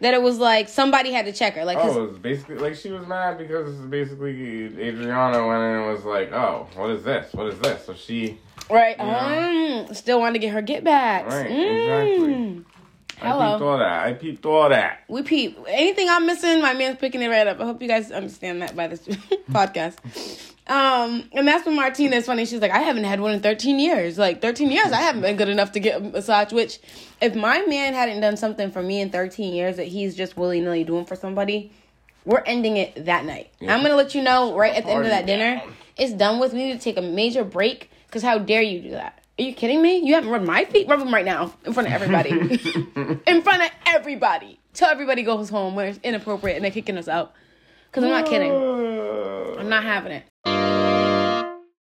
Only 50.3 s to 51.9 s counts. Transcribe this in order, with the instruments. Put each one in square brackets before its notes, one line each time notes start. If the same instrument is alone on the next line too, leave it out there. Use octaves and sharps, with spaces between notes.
[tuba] G2 [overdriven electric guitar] A#3 [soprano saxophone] F4 [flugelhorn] D#5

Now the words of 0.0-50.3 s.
that it was like somebody had to check her. Like, Oh, it was basically like she was mad because basically Adriana went in and was like, "Oh, what is this? What is this?" So she, right? Um, still wanted to get her get back. Right, Mm. I Hello. peeped all that. I peeped all that. We peep. Anything I'm missing, my man's picking it right up. I hope you guys understand that by this podcast. Um, and that's when Martina's funny. She's like, I haven't had one in 13 years. Like 13 years, I haven't been good enough to get a massage. Which, if my man hadn't done something for me in 13 years that he's just willy nilly doing for somebody, we're ending it that night. Yeah. I'm gonna let you know right at the end of that dinner. down. It's done with. We need to take a major break. Cause how dare you do that? Are you kidding me? You haven't rubbed my feet. Rub them right now in front of everybody. in front of everybody. Till everybody goes home where it's inappropriate and they're kicking us out. Cause I'm not kidding. I'm not having it.